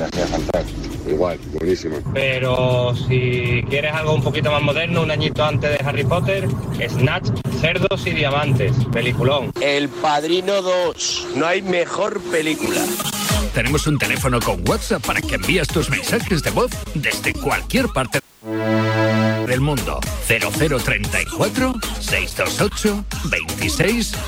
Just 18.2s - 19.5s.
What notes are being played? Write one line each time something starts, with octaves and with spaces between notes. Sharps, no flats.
A2 E4